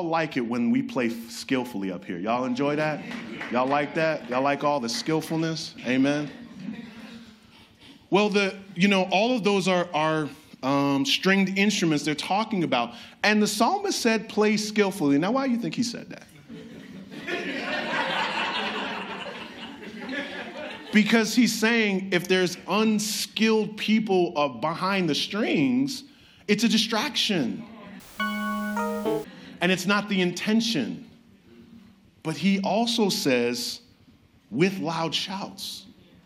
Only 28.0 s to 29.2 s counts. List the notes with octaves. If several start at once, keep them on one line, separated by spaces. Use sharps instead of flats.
G#3 C#6 F#6
A#4 D#5
D#3 A3 G#4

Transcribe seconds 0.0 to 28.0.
like it when we play skillfully up here? Y'all enjoy that? Y'all like that? Y'all like all the skillfulness? Amen. Well, the you know all of those are are um, stringed instruments they're talking about, and the psalmist said, "Play skillfully." Now, why do you think he said that? because he's saying if there's unskilled people uh, behind the strings, it's a distraction,